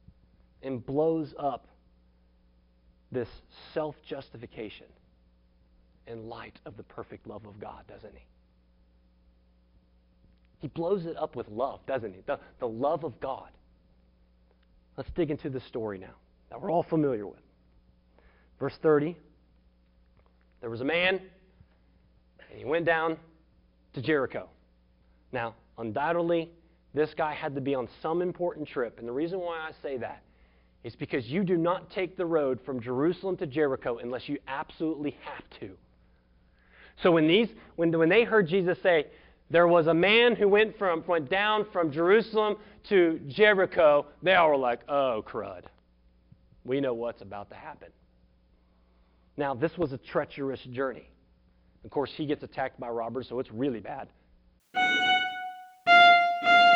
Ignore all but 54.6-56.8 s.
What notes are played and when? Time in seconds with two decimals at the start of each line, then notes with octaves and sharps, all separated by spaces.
54.76 F#5
55.87 F5
56.44 F5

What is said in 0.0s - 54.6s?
and blows up this self justification in light of the perfect love of God, doesn't he? He blows it up with love, doesn't he? The, the love of God. Let's dig into the story now that we're all familiar with. Verse 30 There was a man, and he went down to Jericho. Now, undoubtedly, this guy had to be on some important trip. And the reason why I say that is because you do not take the road from Jerusalem to Jericho unless you absolutely have to. So when these when, when they heard Jesus say, there was a man who went from went down from Jerusalem to Jericho, they all were like, oh crud. We know what's about to happen. Now, this was a treacherous journey. Of course, he gets attacked by robbers, so it's really bad.